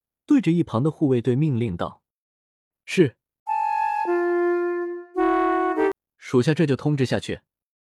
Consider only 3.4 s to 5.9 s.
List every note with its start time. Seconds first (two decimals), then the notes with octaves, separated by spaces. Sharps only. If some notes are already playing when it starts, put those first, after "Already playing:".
3.47 G#5 A5
4.06 F4
5.17 E4 F#4
5.76 D#4 G4 A4